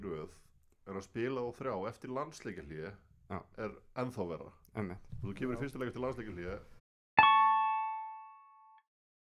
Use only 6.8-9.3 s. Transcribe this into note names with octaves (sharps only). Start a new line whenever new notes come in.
A5 C#6